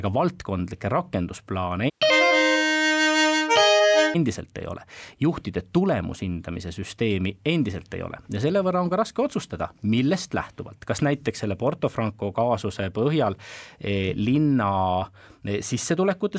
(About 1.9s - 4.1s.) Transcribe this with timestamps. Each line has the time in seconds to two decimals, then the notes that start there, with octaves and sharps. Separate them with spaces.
2.03 D#5
2.10 D#4 C5
2.21 F4
2.31 D#4
3.49 A#4
3.57 G#4 D#5
3.81 G#4
3.96 D#4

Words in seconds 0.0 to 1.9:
ega valdkondlikke rakendusplaane